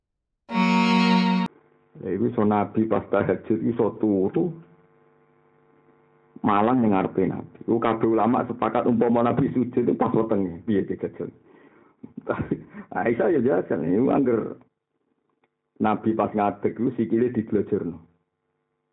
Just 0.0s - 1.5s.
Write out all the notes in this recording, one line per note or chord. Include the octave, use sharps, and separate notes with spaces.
F#3 A#3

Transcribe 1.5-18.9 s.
Ya iku so Nabi pas tahajud iso turu malang ning ngarepe Nabi. Ku kabeh ulama sepakat umpama Nabi sujud itu pas wetenge piye dikecil. Aisyah ya jasa nih, angger Nabi pas ngadeg ku sikile diglojerno.